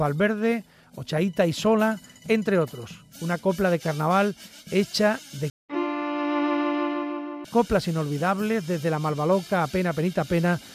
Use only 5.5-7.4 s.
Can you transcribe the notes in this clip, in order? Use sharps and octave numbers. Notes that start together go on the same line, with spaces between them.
D4 F4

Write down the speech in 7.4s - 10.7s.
coplas inolvidables desde la Malvaloca a Pena, Penita, Pena,